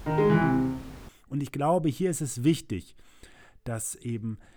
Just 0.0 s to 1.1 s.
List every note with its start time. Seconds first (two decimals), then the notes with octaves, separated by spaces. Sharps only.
0.06 D#3
0.18 G#3
0.30 E3
0.41 C3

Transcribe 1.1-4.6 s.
Und ich glaube, hier ist es wichtig, dass eben